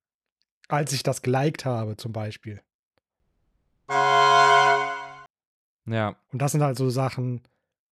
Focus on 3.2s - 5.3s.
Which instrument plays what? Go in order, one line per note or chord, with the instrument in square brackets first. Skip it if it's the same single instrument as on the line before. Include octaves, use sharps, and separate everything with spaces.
[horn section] C#3 F5 F#5 C6